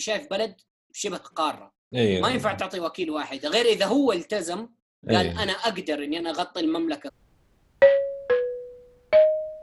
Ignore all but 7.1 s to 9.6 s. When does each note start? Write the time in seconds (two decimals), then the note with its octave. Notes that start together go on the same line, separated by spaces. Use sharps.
7.82 C#5
8.30 B4
9.13 D#5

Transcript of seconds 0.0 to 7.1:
شايف بلد شبه قارة. أيوة. ما ينفع تعطي وكيل واحد غير إذا هو التزم قال أيوة. أنا أقدر إني أنا أغطي المملكة